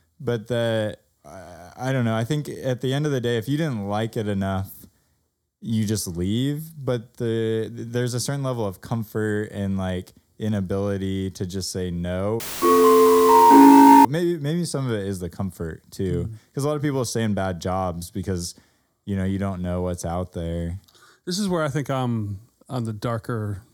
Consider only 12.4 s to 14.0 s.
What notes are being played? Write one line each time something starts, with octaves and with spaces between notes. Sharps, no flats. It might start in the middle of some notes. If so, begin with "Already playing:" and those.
C4 F4 A4 C#6
C6
B5
A#5
A3 C#4 E4 G#4 A5
A#5
A5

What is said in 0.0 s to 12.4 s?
But the I, I don't know. I think at the end of the day, if you didn't like it enough, you just leave. But the there's a certain level of comfort and like inability to just say no.